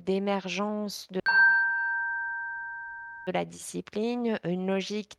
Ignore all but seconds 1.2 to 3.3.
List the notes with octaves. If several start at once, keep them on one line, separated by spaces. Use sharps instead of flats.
A#5 G6